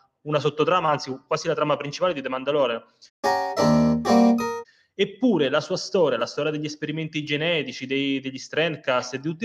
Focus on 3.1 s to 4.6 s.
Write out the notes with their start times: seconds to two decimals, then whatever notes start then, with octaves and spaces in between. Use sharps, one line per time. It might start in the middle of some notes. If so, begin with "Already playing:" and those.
3.24 C#4 G4 F#5 G#5 A#5
3.57 D#2 C4 D4 A#4 E5
4.05 G3 A#3 C4 F#4 G4
4.39 A#4 D#6